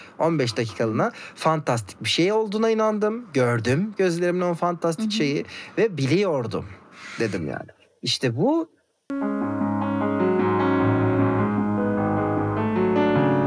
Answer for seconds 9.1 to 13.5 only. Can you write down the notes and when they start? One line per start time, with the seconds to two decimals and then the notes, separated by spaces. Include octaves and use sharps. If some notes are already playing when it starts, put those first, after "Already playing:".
Already playing: C#4
9.21 G#3
9.41 G#2
9.61 G#2
9.81 C#4
10.01 G#3
10.19 F#3
10.39 G#2
10.59 C#4
10.80 A1
10.99 F#3
11.19 G#2
11.38 G#3
11.58 G#2
11.77 B3
11.97 G#1
12.17 G#3
12.37 G#2
12.56 A3
12.76 F#3
12.96 D4
13.15 C#3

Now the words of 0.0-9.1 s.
15 dakikalığına fantastik bir şey olduğuna inandım. Gördüm gözlerimle o fantastik şeyi ve biliyordum dedim yani. İşte bu